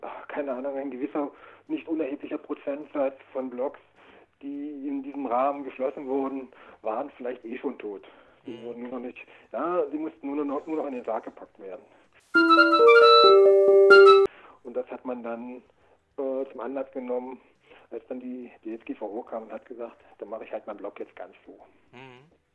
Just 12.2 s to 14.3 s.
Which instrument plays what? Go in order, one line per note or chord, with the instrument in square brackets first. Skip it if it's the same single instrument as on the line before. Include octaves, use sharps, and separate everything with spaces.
[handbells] E4 [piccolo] F6
[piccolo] E6
[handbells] D5 [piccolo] F6
[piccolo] E6
[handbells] A#4
[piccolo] D6
F6
[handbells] D5 [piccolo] E6
[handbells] G4
D5
G4
[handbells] G4 [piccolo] F6
[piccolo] E6